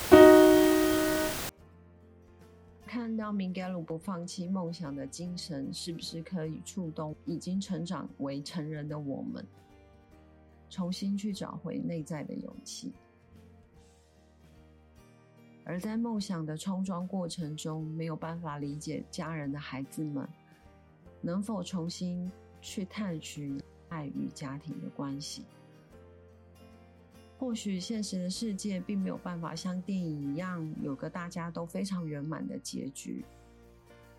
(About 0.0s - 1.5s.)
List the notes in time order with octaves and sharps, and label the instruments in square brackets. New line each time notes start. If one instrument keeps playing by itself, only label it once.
[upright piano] D#4 F#4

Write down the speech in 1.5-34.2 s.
看到明盖鲁不放弃梦想的精神，是不是可以触动已经成长为成人的我们，重新去找回内在的勇气？而在梦想的冲撞过程中，没有办法理解家人的孩子们，能否重新去探寻爱与家庭的关系？或许现实的世界并没有办法像电影一样有个大家都非常圆满的结局，